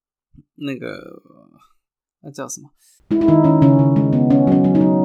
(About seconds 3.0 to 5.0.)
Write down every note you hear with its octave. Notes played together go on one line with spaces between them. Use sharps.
G#3 E4
E4
D#3 D#4
D#3 C#4
C#3 C#4
C#3
G#3
B3
C#4
F#3 C#4
F#3
D#4
F#3